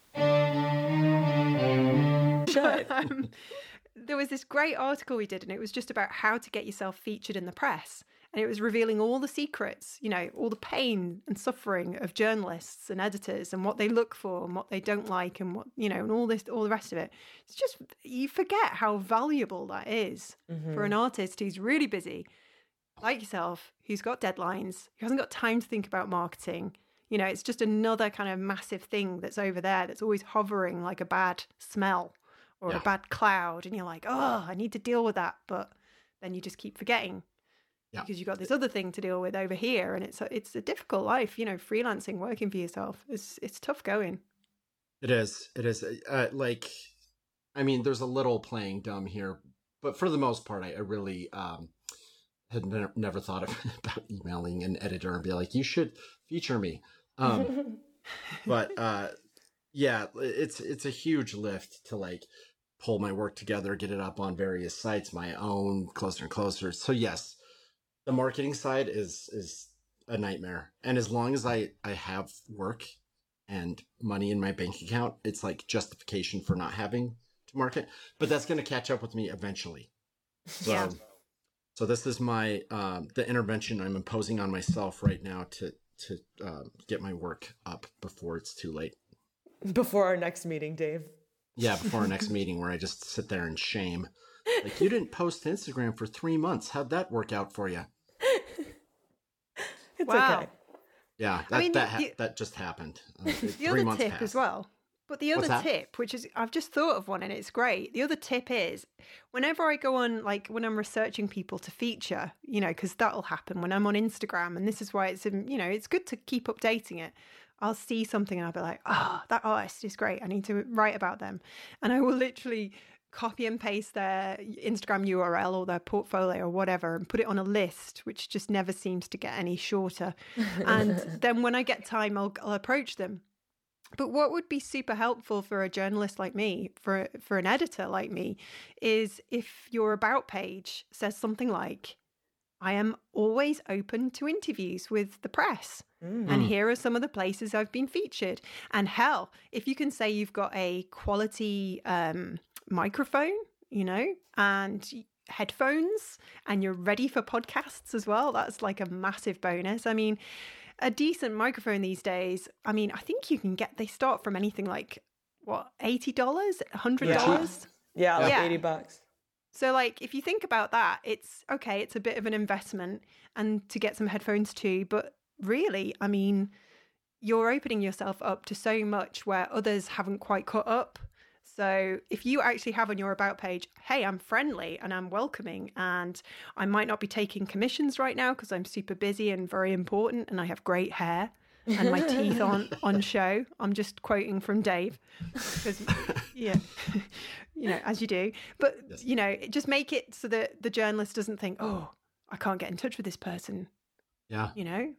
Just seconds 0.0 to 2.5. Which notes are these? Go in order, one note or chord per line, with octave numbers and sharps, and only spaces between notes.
D3 D4
D3 D4
D#3 D#4
D3 D4
C3 C4
D3 D4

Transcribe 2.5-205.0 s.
should. um, there was this great article we did, and it was just about how to get yourself featured in the press. And it was revealing all the secrets, you know, all the pain and suffering of journalists and editors and what they look for and what they don't like and what, you know, and all this, all the rest of it. It's just, you forget how valuable that is mm-hmm. for an artist who's really busy, like yourself, who's got deadlines, who hasn't got time to think about marketing. You know, it's just another kind of massive thing that's over there that's always hovering like a bad smell or yeah. a bad cloud and you're like, oh, I need to deal with that. But then you just keep forgetting yeah. because you've got this other thing to deal with over here. And it's a, it's a difficult life, you know, freelancing, working for yourself. It's, it's tough going. It is. It is. Uh, like, I mean, there's a little playing dumb here, but for the most part, I, I really, um, had never, never thought of, about emailing an editor and be like, you should feature me. Um, but, uh, yeah, it's it's a huge lift to like pull my work together, get it up on various sites, my own, closer and closer. So yes, the marketing side is is a nightmare. And as long as I I have work and money in my bank account, it's like justification for not having to market. But that's going to catch up with me eventually. So yeah. so this is my um, the intervention I'm imposing on myself right now to to uh, get my work up before it's too late. Before our next meeting, Dave. Yeah, before our next meeting where I just sit there in shame. Like, you didn't post to Instagram for three months. How'd that work out for you? it's wow. okay. Yeah, that, I mean, that, the, that just happened. Uh, the other tip passed. as well. But the other tip, which is, I've just thought of one and it's great. The other tip is whenever I go on, like when I'm researching people to feature, you know, because that'll happen when I'm on Instagram. And this is why it's, um, you know, it's good to keep updating it. I'll see something and I'll be like, oh, that artist is great. I need to write about them. And I will literally copy and paste their Instagram URL or their portfolio or whatever and put it on a list, which just never seems to get any shorter. and then when I get time, I'll, I'll approach them. But what would be super helpful for a journalist like me, for for an editor like me, is if your about page says something like, I am always open to interviews with the press. Mm. And here are some of the places I've been featured. And hell, if you can say you've got a quality um, microphone, you know, and headphones, and you're ready for podcasts as well, that's like a massive bonus. I mean, a decent microphone these days, I mean, I think you can get, they start from anything like, what, $80, $100? Yeah, yeah like yeah. 80 bucks. So, like, if you think about that, it's okay, it's a bit of an investment and to get some headphones too. But really, I mean, you're opening yourself up to so much where others haven't quite caught up. So, if you actually have on your about page, hey, I'm friendly and I'm welcoming, and I might not be taking commissions right now because I'm super busy and very important and I have great hair and my teeth aren't on show. I'm just quoting from Dave because, yeah, you know, as you do. But yes. you know, just make it so that the journalist doesn't think, oh, I can't get in touch with this person. Yeah. You know,